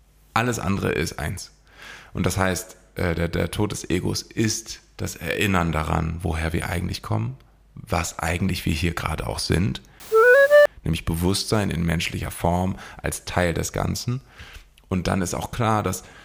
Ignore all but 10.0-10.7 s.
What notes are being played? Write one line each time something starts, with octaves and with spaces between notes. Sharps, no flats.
A4
B4
C#5
D5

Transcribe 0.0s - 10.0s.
Alles andere ist eins. Und das heißt, äh, der, der Tod des Egos ist das Erinnern daran, woher wir eigentlich kommen, was eigentlich wir hier gerade auch sind,